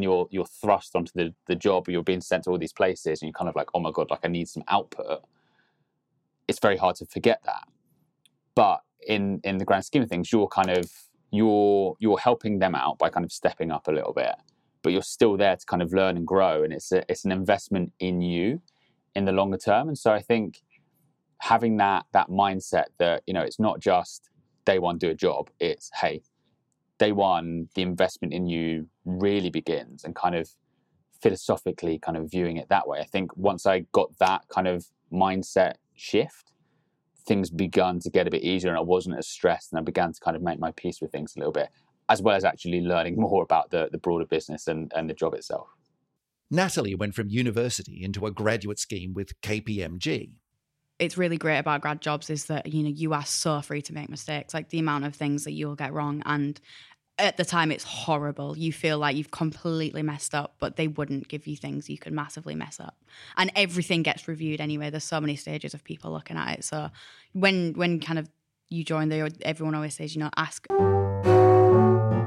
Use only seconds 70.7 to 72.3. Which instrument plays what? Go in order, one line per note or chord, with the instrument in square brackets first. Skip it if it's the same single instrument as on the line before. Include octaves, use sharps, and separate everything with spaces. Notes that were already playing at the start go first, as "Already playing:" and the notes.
Already playing: [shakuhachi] G4
[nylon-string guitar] G2
[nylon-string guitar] G#2 [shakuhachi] F#4
[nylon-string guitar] A2
A#2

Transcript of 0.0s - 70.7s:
you're you're thrust onto the, the job, you're being sent to all these places, and you're kind of like, oh my god, like I need some output. It's very hard to forget that. But in in the grand scheme of things, you're kind of you're you're helping them out by kind of stepping up a little bit but you're still there to kind of learn and grow and it's a, it's an investment in you in the longer term. And so i think having that that mindset that you know it's not just day one do a job it's hey day one the investment in you really begins and kind of philosophically kind of viewing it that way. I think once i got that kind of mindset shift things began to get a bit easier and I wasn't as stressed and I began to kind of make my peace with things a little bit, as well as actually learning more about the, the broader business and, and the job itself. Natalie went from university into a graduate scheme with KPMG. It's really great about grad jobs is that you know you are so free to make mistakes. Like the amount of things that you'll get wrong, and at the time it's horrible. You feel like you've completely messed up, but they wouldn't give you things you could massively mess up. And everything gets reviewed anyway. There's so many stages of people looking at it. So when when kind of you join there, everyone always says, you know, ask